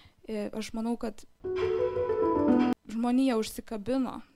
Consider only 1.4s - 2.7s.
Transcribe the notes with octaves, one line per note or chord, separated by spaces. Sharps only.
F#4
A4
B4
B4
A4
E4
D4
B3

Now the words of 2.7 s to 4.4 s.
žmonija užsikabino,